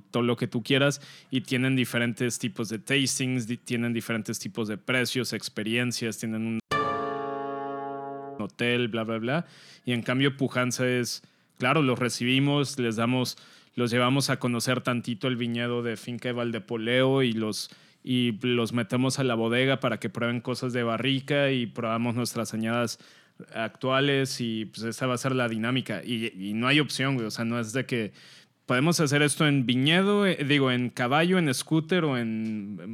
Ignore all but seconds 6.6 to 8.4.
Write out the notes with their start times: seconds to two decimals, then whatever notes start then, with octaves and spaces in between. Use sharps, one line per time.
6.71 A2 C#3 D5